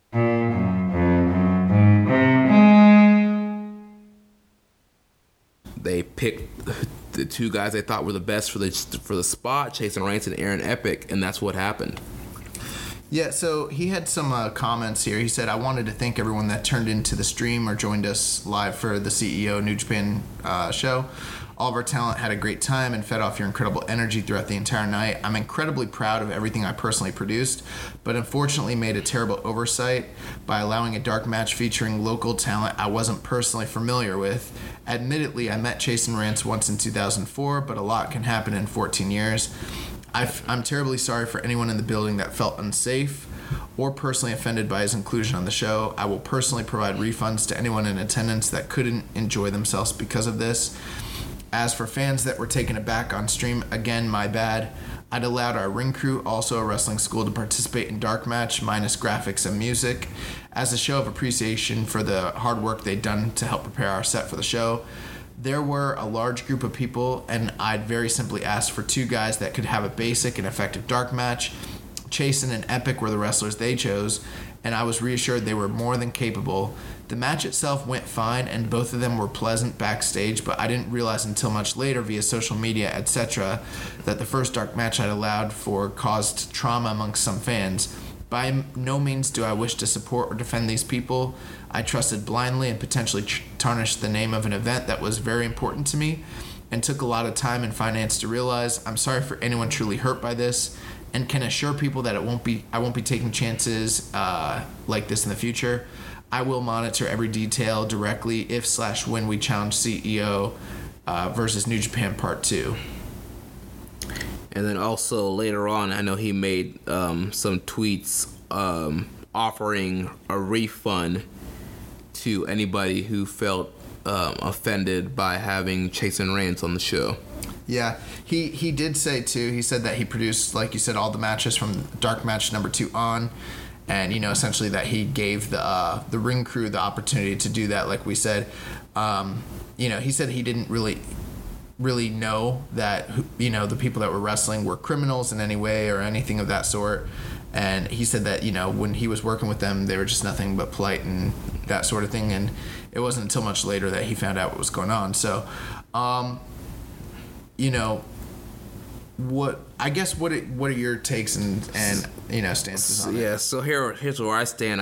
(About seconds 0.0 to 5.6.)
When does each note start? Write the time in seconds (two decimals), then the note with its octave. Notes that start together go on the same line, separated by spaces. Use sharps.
0.14 A#2
0.52 F#2
0.91 F2
1.30 F#2
1.69 G#2
2.08 C3
2.47 G#3